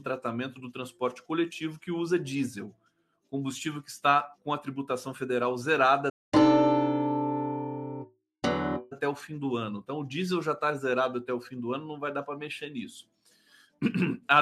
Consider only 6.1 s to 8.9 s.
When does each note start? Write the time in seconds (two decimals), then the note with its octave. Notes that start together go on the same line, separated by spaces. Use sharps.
6.33 C3 D4 D#4 A4 D5
8.44 E2 D3 F#3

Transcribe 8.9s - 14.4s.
até o fim do ano. Então, o diesel já está zerado até o fim do ano, não vai dar para mexer nisso. A